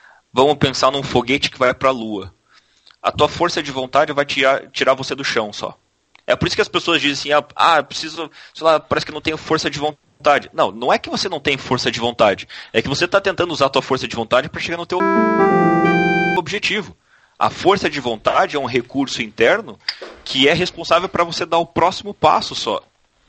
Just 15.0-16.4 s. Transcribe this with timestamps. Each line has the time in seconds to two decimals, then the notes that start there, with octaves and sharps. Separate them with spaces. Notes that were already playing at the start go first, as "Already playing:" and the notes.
Already playing: G3 E4
15.15 A3
15.38 G3 G4
15.50 F3
15.61 E3
15.84 F3 G5